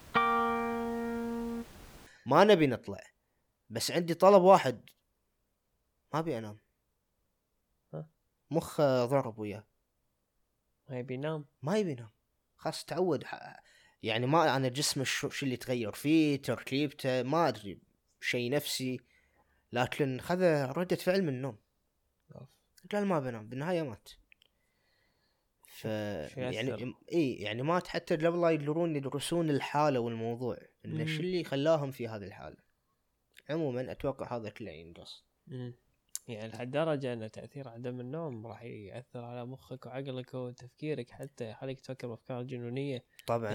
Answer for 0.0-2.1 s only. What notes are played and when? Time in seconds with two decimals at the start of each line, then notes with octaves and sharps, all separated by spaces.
0.15 A#3 A#4 G5 D6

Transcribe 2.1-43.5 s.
ما نبي نطلع. بس عندي طلب واحد. ما أبي أنام. ها؟ مخ ضرب وياه ما يبي ينام ما يبي ينام خلاص تعود يعني ما أنا جسمه شو شو اللي تغير فيه تركيبته ما أدري شيء نفسي لكن خذ ردة فعل من النوم. قال ما بنام بالنهاية مات ف؟ يعني إي يعني مات حتى قبل لا يقدرون يدرسون الحالة والموضوع انه. شو اللي خلاهم في هذه الحالة عموما أتوقع هذا كله ينقص. يعني لهالدرجة إن تأثير عدم النوم راح يأثر على مخك وعقلك وتفكيرك حتى يخليك تفكر بأفكار جنونية طبعا.